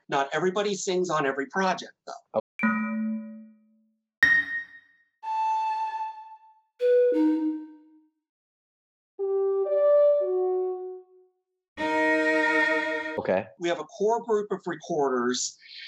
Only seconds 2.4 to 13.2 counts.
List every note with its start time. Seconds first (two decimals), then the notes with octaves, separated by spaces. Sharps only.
2.59 A3 D7
4.23 A#6
5.25 A5
6.80 B4
7.13 D#4
9.20 G4
9.65 D5
10.22 F#4
11.78 D#4 A#4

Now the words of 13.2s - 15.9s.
Okay. We have a core group of recorders